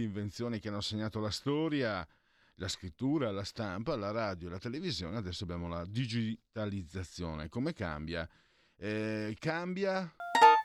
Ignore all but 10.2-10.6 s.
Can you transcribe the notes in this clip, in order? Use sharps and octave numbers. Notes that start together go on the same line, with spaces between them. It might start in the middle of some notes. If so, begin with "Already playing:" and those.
Already playing: F5
A#5
D#4 A#4 D#5 A5